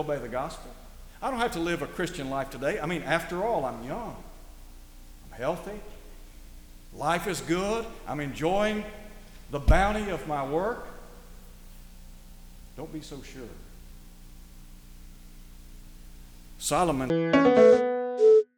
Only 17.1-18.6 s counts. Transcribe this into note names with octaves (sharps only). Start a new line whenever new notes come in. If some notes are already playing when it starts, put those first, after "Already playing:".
Already playing: E3
C#4
B3
A3 B4
B3
A4